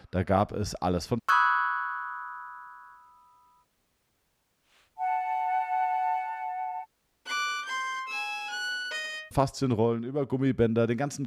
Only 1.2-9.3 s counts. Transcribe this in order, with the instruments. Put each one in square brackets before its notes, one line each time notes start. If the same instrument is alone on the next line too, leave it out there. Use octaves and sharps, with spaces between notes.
[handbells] B5 D#6 E6 [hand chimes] C#6 F#6 G#6
[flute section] F#5 A5
[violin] D6 F#6
C6 G6
G#5 E6
F#6
D#5